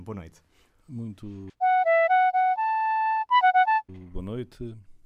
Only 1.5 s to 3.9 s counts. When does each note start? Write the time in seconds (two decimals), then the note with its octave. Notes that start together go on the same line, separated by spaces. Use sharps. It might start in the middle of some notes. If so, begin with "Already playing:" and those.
1.61 F#5
1.85 E5
2.09 F#5
2.33 F#5
2.57 A5
3.30 B5
3.42 F#5
3.54 F#5
3.66 A5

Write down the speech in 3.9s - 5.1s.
boa noite,